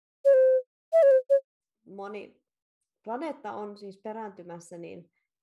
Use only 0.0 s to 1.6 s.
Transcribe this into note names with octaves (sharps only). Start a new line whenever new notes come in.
C#5
C5
E5
C#5
C5
C#5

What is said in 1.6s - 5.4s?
moni planeetta on siis perääntymässä, niin